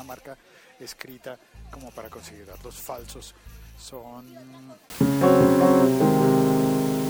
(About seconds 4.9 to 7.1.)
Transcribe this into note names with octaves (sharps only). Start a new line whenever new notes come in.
C#3
F#3 C4 F#4 C#5
C#3
F#3 C4 F#4 C#5
C3
D#3 G#3 C4
C3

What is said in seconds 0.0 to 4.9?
marca escrita como para considerarlos falsos, son